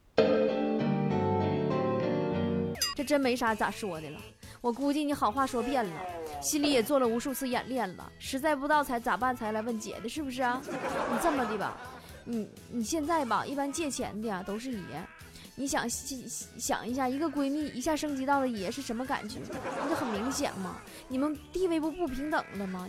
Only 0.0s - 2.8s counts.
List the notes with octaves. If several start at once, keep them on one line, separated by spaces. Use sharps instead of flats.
A3 D4 A4 C5 D#5
A3 D4 G4
D3 G3 A#3 D#4 G4
G2 F#3 C4 F#4 A4
D3 F#3 A3 D#4
A2 F#3 C4 G4 C5
D#3 F#3 A#3 D4
F#2 D#3 F#3 A#3